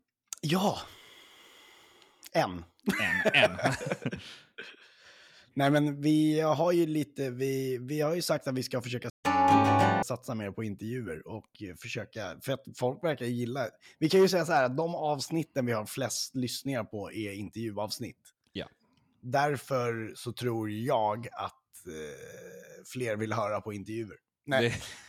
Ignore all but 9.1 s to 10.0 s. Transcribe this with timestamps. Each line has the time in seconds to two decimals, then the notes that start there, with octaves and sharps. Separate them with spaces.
9.25 F#2 C#4 D4 A4 D5
9.48 G#2 A3 C#4 G4
9.64 G#2 A3 F#4 B4 D5
9.79 F3 G3 F#5 A5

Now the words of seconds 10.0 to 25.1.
satsa mer på intervjuer och försöka, för att folk verkar gilla, vi kan ju säga så här att de avsnitten vi har flest lyssningar på är intervjuavsnitt. Ja. Därför så tror jag att eh, fler vill höra på intervjuer. Nej.